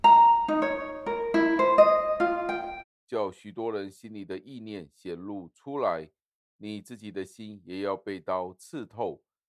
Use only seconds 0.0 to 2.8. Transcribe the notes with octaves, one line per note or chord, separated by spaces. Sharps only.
A#5
D#4
C#5
A#4
E4
C5
D#5
F4
G5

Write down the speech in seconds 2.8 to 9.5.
叫许多人心里的意念显露出来，你自己的心也要被刀刺透。